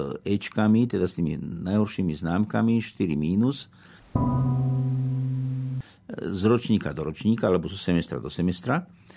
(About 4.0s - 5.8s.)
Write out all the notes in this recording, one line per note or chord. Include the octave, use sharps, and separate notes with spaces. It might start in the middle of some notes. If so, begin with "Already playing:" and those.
C3 B3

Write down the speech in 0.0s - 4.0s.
Ečkami, teda s tými najhoršími známkami, 4 mínus,